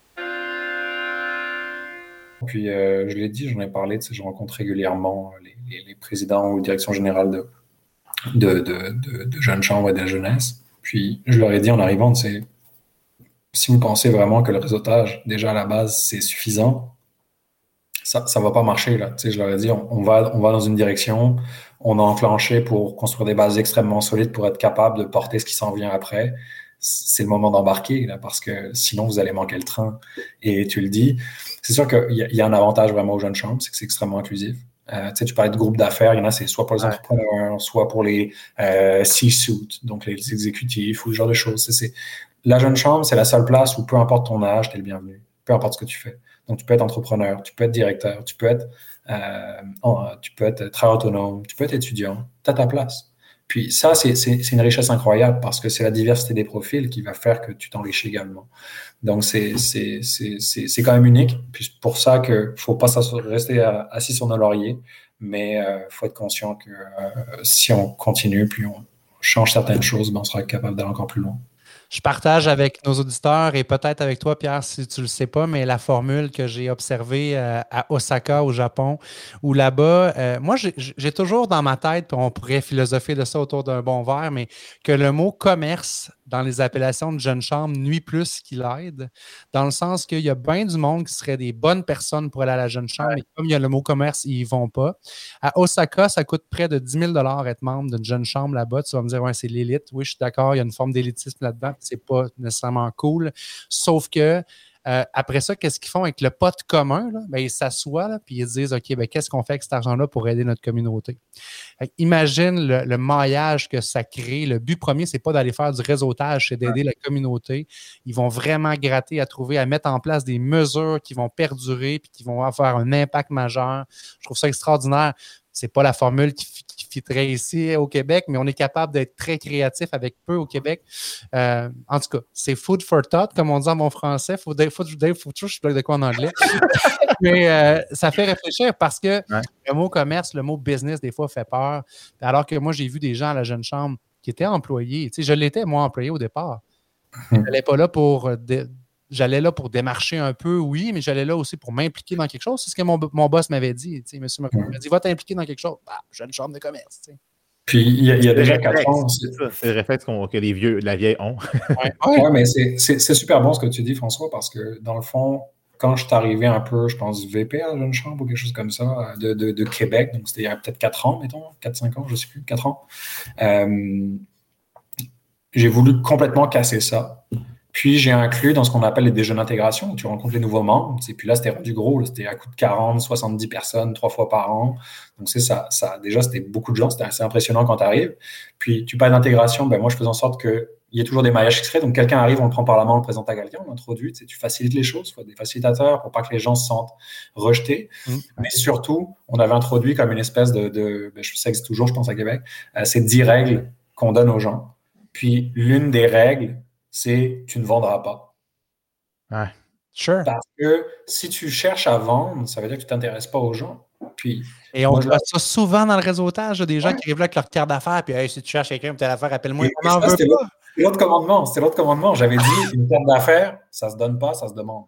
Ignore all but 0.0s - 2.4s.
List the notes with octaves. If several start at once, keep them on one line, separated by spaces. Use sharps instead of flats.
C4 D4 F4